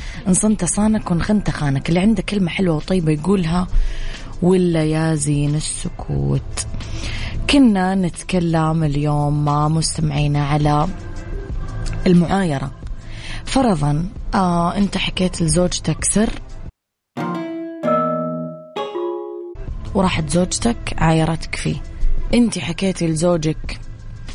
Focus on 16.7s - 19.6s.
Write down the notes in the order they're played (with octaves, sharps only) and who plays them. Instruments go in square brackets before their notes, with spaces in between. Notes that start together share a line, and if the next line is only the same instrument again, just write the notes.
[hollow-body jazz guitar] A#2 D#3 F3
E4
[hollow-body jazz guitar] E2 A#3 [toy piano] D5 D#5 E6
[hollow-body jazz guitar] G#4 C#5
[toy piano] F4 C#6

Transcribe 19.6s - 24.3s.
وراحت زوجتك عايرتك فيه. أنت حكيتي لزوجك